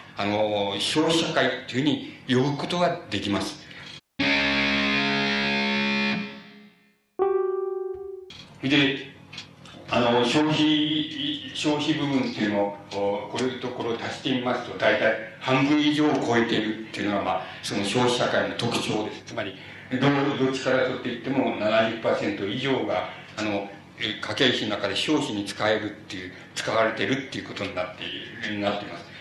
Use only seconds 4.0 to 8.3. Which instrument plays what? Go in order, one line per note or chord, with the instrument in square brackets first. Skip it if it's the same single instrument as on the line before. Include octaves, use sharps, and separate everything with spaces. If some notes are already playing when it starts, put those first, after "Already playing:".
[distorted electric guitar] G#3 C#4
[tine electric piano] F#4 G4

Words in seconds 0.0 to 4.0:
あ、あの、消費社会っていうふうに呼ぶことができます。